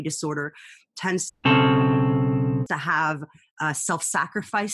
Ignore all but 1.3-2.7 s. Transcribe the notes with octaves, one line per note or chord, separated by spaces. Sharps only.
B1 C#3 C4 A4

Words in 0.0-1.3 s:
disorder tends